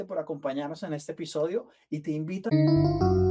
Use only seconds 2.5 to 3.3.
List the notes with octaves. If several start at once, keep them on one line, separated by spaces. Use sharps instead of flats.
D3 D#4
E4
G1
F4
F#2 F#4